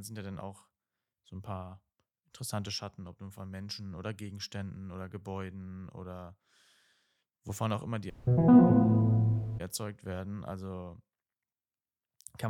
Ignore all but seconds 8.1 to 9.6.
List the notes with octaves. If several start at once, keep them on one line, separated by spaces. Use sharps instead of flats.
B2
E3
B3
F3
A2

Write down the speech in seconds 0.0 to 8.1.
sind ja dann auch so ein paar interessante Schatten, ob nun von Menschen oder Gegenständen oder Gebäuden oder wovon auch immer die